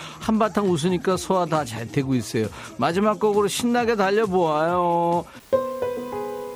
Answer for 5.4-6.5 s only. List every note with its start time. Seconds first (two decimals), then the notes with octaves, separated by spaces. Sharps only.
5.53 B3 C5
5.82 B4
5.97 B3
6.12 G#4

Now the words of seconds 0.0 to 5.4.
한바탕 웃으니까 소화 다 잘 되고 있어요. 마지막 곡으로 신나게 달려보아요.